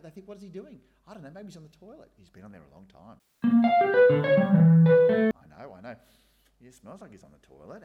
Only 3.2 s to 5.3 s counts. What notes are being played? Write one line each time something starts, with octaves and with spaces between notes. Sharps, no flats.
A#3
F5
G4
B4
D3
C#5
G3
E3
B4
A3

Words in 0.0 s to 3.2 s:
They think, What is he doing? I don't know. Maybe he's on the toilet. He's been on there a long time.